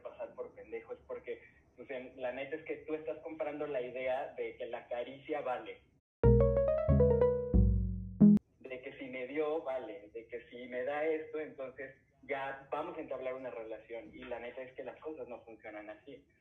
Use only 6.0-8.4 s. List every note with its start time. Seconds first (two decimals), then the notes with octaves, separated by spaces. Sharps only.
6.24 B1 B2 G#3 A#4
6.40 C#5
6.57 C#5
6.68 D#5
6.78 E5
6.88 D#2 C#3 G#3 C#5
7.00 B4
7.10 A#4
7.21 B4
7.54 A#1 G#2 F#3
8.21 E3 G#3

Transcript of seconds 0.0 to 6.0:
pasar por pendejo, es porque pues, la neta es que tú estás comprando la idea de que la caricia vale,